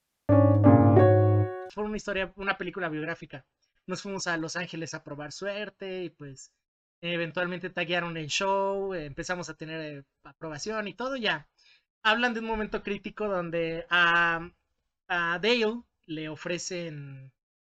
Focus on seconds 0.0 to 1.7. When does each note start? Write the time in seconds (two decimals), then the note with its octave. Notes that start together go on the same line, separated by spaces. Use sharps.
0.29 G#2 C#4 D4
0.64 A#2 C#3 D4
0.80 G#2
0.96 F#4 C#5